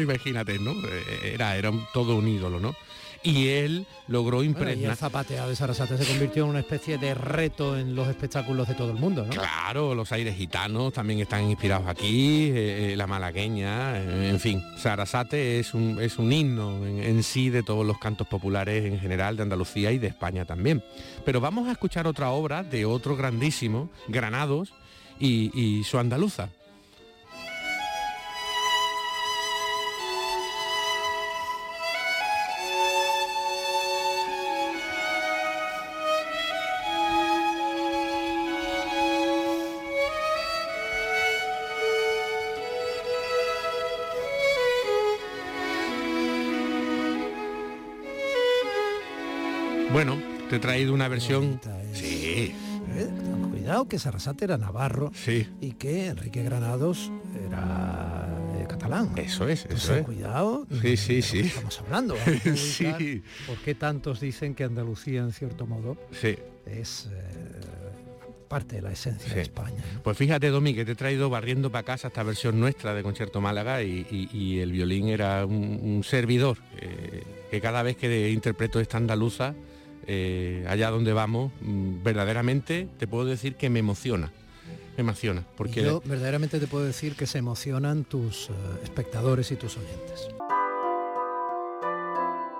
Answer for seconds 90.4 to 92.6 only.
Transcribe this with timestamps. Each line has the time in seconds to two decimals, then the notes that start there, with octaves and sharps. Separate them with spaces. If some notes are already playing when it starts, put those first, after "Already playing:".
Already playing: D4 F4
90.49 B3 G4 B4
90.83 F4
91.16 B3
91.49 F4
91.81 F3 B4 D5
92.15 C4 E4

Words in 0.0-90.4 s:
imagínate, ¿no? Eh, Era, era todo un ídolo, ¿no? Y él logró Bueno, y impregnar... el zapateado de Sarasate se convirtió en una especie de reto en los espectáculos de todo el mundo, ¿no? Claro, los aires gitanos también están inspirados aquí, eh, eh, la malagueña, eh, en fin, Sarasate es un, es un himno en, en sí de todos los cantos populares en general de Andalucía y de España también. Pero vamos a escuchar otra obra de otro grandísimo, Granados y, y su andaluza. Te he traído una versión... Sí. Eh, Cuidado que Sarasate era navarro Sí. y que Enrique Granados era eh, catalán. Eso es, eso Entonces, es. cuidado. Sí, sí, sí. Estamos hablando. Sí. ¿Por qué tantos dicen que Andalucía, en cierto modo, Sí. es eh, parte de la esencia de España? Pues fíjate, Domi, que te he traído barriendo para casa esta versión nuestra de Concierto Málaga y, y- y el violín era un, un servidor, eh, que cada vez que interpreto esta andaluza, eh, allá donde vamos, mm, verdaderamente te puedo decir que me emociona. Me emociona, porque... Yo verdaderamente te puedo decir que se emocionan tus eh, espectadores y tus oyentes.